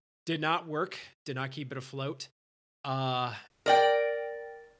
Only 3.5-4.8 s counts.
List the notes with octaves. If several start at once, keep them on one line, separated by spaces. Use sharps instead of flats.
A#4 D5 G5